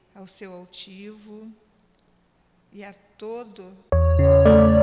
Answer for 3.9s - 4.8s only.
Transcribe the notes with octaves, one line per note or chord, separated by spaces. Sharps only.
E2 C#5
C#3
A3 D5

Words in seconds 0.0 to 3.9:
ao seu altivo e a toda